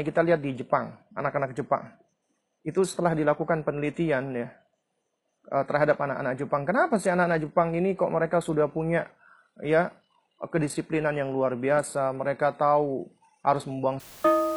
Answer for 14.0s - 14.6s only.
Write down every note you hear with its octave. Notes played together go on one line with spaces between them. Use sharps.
E4 D#5 D#6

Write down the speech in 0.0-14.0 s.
kita lihat di Jepang, anak-anak Jepang. Itu setelah dilakukan penelitian ya eh, terhadap anak-anak Jepang. Kenapa sih anak-anak Jepang ini kok mereka sudah punya ya kedisiplinan yang luar biasa, mereka tahu harus membuang